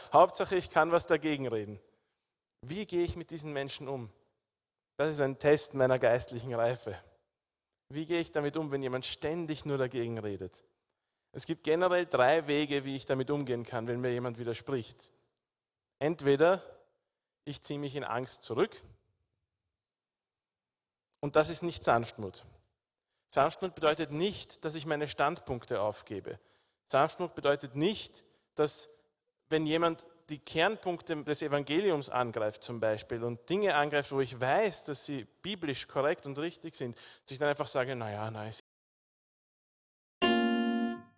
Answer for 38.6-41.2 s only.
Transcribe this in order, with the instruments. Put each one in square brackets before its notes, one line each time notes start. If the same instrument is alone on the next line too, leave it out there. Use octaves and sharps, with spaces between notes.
[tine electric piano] A3 A#3 C#4 [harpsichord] F4